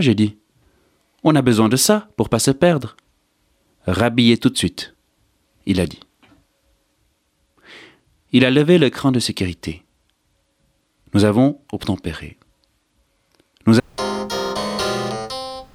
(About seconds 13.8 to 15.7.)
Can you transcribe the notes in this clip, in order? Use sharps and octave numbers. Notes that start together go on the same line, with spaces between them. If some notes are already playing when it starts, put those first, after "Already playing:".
G#2 C3 F4
C2 F3 A#4
G#2 D3 E3 A3
B2 F3 G3 G#3 F4 G4
A2
C4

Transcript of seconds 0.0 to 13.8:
j'ai dit. On a besoin de ça pour pas se perdre. Rhabillez tout de suite, il a dit. Il a levé le cran de sécurité. Nous avons obtempéré. Nous